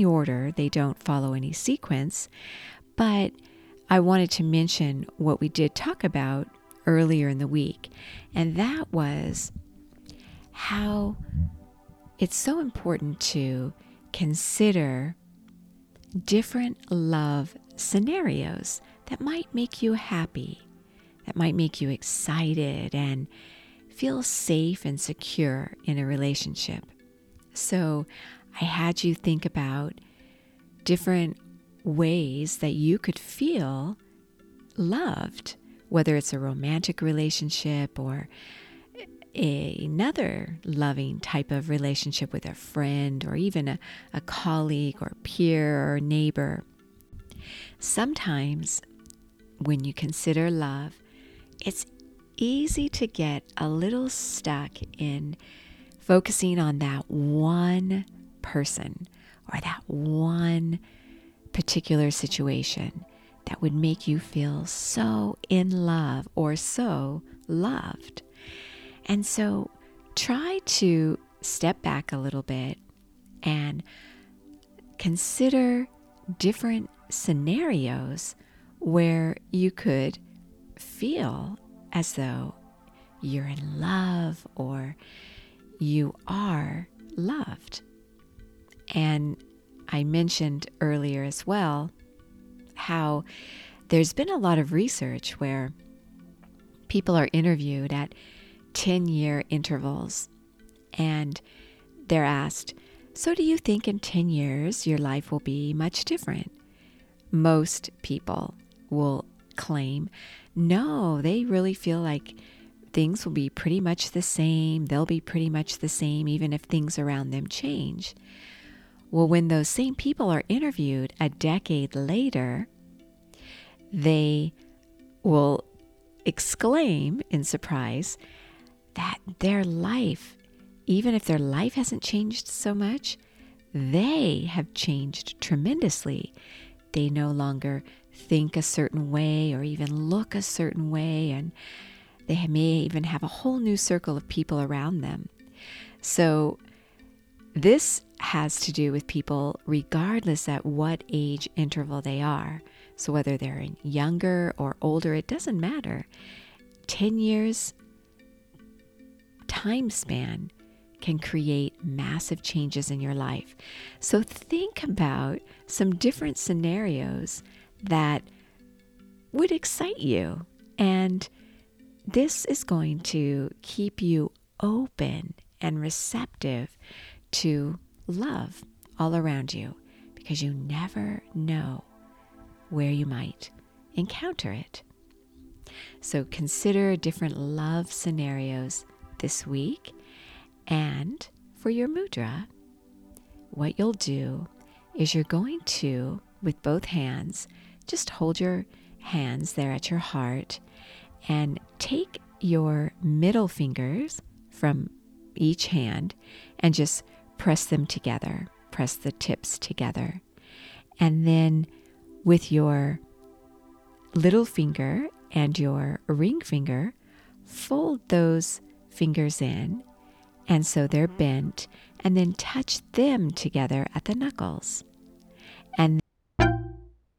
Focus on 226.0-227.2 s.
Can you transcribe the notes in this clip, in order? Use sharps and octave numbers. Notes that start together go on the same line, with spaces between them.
A#1 E4 F4 G5 G6